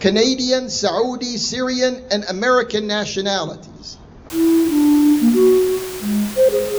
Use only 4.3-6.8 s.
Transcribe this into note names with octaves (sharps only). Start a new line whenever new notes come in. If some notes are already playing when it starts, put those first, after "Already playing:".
E4
D4
A#3
F#4
G#3
C5
G#4